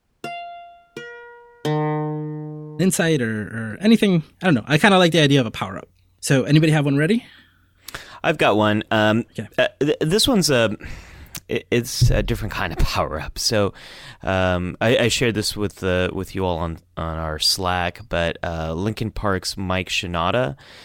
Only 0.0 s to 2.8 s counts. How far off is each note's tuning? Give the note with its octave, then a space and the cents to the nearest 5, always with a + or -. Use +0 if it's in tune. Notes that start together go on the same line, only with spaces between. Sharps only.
F5 -10
A#4 +40
D#3 -40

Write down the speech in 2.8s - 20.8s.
insight or, or anything. I don't know. I kind of like the idea of a power up. So anybody have one ready? I've got one. Um, Okay. uh, th- this one's a. it- It's a different kind of power up. So, um, I, I shared this with the with you all on on our Slack. But uh, Linkin Park's Mike Shinoda